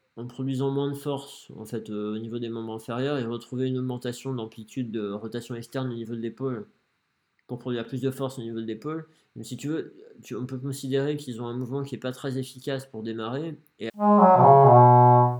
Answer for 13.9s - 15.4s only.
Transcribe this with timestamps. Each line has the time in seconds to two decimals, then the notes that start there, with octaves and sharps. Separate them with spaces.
13.96 G#3
14.19 F#3
14.36 B2
14.41 C#3
14.64 B2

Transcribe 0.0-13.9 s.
en produisant moins de force en fait, euh, au niveau des membres inférieurs, ils retrouvaient une augmentation d'amplitude de rotation externe au niveau de l'épaule pour produire plus de force au niveau de l'épaule. Mais si tu veux, on peut considérer qu'ils ont un mouvement qui n'est pas très efficace pour démarrer, et